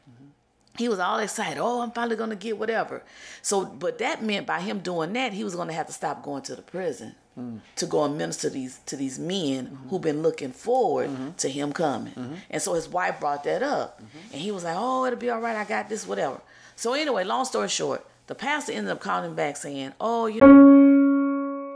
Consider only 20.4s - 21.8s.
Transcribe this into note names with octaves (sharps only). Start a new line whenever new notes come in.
C#4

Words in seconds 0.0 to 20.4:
Mm-hmm he was all excited. Oh, I'm finally going to get whatever. So, but that meant by him doing that, he was going to have to stop going to the prison mm. to go and minister to these to these men mm-hmm. who've been looking forward mm-hmm. to him coming. And so his wife brought that up, and he was like, "Oh, it'll be all right. I got this, whatever." So anyway, long story short, the pastor ended up calling him back saying, "Oh, you